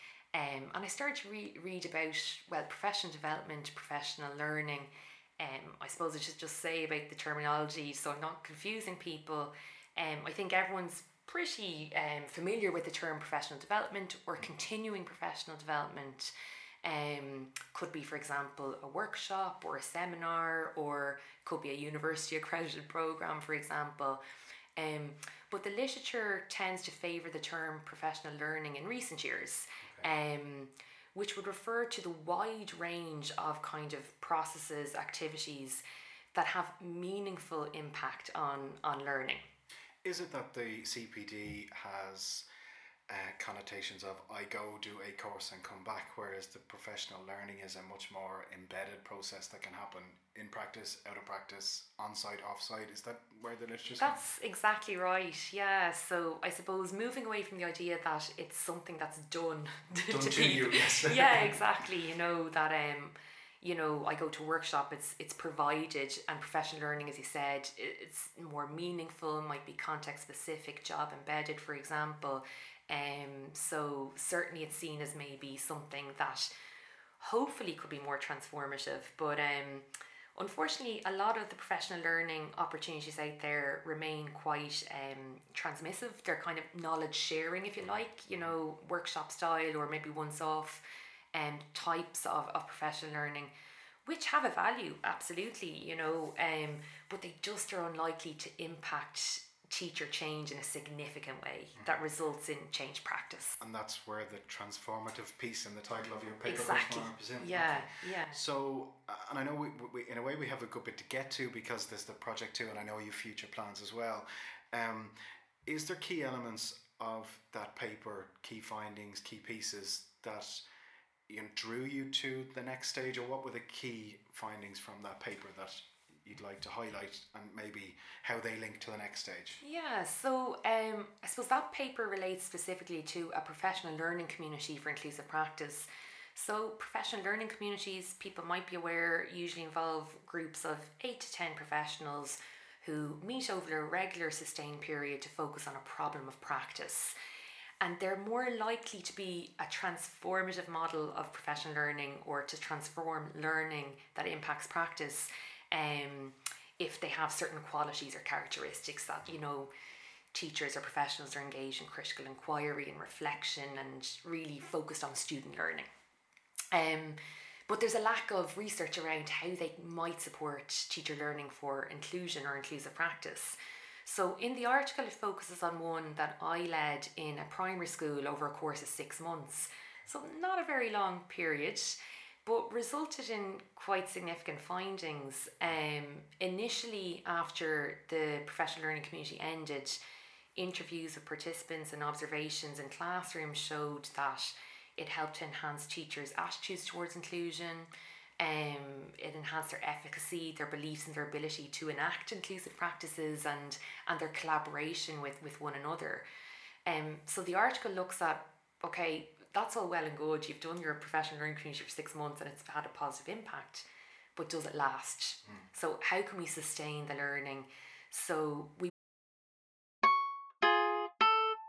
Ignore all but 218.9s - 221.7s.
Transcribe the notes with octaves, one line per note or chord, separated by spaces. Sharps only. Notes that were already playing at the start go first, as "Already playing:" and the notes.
C#6
F4 G#4
A4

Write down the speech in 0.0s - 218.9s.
Um, and I started to re- read about, well, professional development, professional learning. Um, I suppose I should just say about the terminology so I'm not confusing people. Um, I think everyone's pretty um, familiar with the term professional development or continuing professional development. Um, could be, for example, a workshop or a seminar, or could be a university accredited program, for example. Um, but the literature tends to favour the term professional learning in recent years, okay. um, which would refer to the wide range of kind of processes, activities that have meaningful impact on, on learning. Is it that the CPD has uh, connotations of I go do a course and come back, whereas the professional learning is a much more embedded process that can happen in practice, out of practice, on site, off site. Is that where the literature? That's exactly right. Yeah. So I suppose moving away from the idea that it's something that's done, done to, to, you. Yes. yeah, exactly. You know that um you know, I go to workshop, it's it's provided, and professional learning, as you said, it's more meaningful, might be context specific, job embedded, for example. Um, so certainly it's seen as maybe something that hopefully could be more transformative. But um, unfortunately, a lot of the professional learning opportunities out there remain quite um, transmissive. They're kind of knowledge sharing, if you like, you know, workshop style or maybe once off um, types of, of professional learning. Which have a value, absolutely, you know, um, but they just are unlikely to impact teacher change in a significant way mm. that results in change practice. And that's where the transformative piece in the title of your paper exactly. Yeah, okay. yeah. So, uh, and I know we, we, in a way we have a good bit to get to because there's the project too, and I know your future plans as well. Um, is there key elements of that paper, key findings, key pieces that you know, drew you to the next stage, or what were the key findings from that paper that you'd like to highlight and maybe how they link to the next stage? Yeah, so um, I suppose that paper relates specifically to a professional learning community for inclusive practice. So, professional learning communities, people might be aware, usually involve groups of 8 to 10 professionals who meet over a regular sustained period to focus on a problem of practice. And they're more likely to be a transformative model of professional learning or to transform learning that impacts practice um, if they have certain qualities or characteristics that, you know, teachers or professionals are engaged in critical inquiry and reflection and really focused on student learning. Um, but there's a lack of research around how they might support teacher learning for inclusion or inclusive practice. So, in the article, it focuses on one that I led in a primary school over a course of six months. So, not a very long period but resulted in quite significant findings. Um, initially, after the professional learning community ended, interviews with participants and observations in classrooms showed that it helped to enhance teachers' attitudes towards inclusion. Um, it enhanced their efficacy, their beliefs, and their ability to enact inclusive practices and and their collaboration with with one another. Um, so the article looks at okay, that's all well and good. You've done your professional learning community for six months and it's had a positive impact, but does it last? Mm. So, how can we sustain the learning? So, we